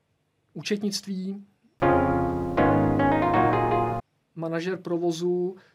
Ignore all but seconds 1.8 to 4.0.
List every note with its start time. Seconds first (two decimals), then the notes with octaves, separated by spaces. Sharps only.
1.82 F2 C#3 F3 C#4 F4
2.57 G#2 D#3 G#3 B3 C#4 F4
2.99 C#4
3.12 D#4
3.22 F4
3.34 A#2 F#3 A#3 D#4 F#4
3.53 F4 G#4
3.71 F4 G#4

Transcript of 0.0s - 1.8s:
účetnictví,